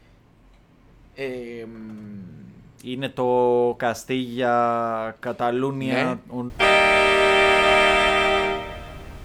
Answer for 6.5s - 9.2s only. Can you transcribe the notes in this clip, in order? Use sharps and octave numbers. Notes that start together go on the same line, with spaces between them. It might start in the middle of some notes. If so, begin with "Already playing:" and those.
G3 A#3 D#4 G4 D#5 E5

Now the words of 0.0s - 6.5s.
Ε, μ, Είναι το Καστίγια Καταλούνια Ναι.